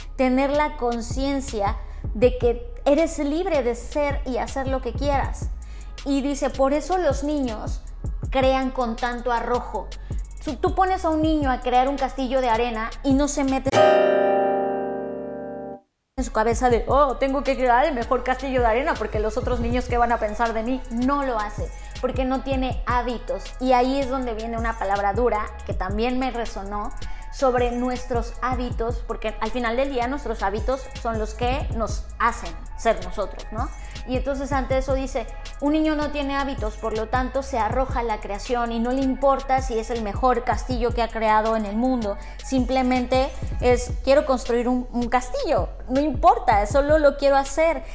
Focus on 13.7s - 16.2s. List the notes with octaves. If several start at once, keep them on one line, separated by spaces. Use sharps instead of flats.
D2 G3 A#3 C4 D#5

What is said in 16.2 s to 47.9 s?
en su cabeza de, oh, tengo que crear el mejor castillo de arena porque los otros niños que van a pensar de mí, no lo hace, porque no tiene hábitos. Y ahí es donde viene una palabra dura que también me resonó, sobre nuestros hábitos, porque al final del día nuestros hábitos son los que nos hacen ser nosotros, ¿no? Y entonces ante eso dice, un niño no tiene hábitos, por lo tanto se arroja a la creación y no le importa si es el mejor castillo que ha creado en el mundo, simplemente es, quiero construir un, castillo, no importa, solo lo quiero hacer.